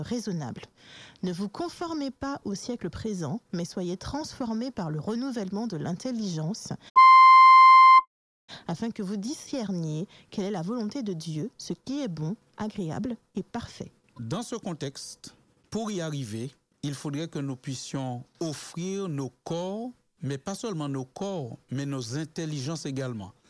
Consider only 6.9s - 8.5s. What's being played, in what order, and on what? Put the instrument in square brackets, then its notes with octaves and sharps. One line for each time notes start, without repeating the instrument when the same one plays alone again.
[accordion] C6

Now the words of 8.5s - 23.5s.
afin que vous discerniez quelle est la volonté de Dieu, ce qui est bon, agréable et parfait. Dans ce contexte, pour y arriver, il faudrait que nous puissions offrir nos corps, mais pas seulement nos corps, mais nos intelligences également.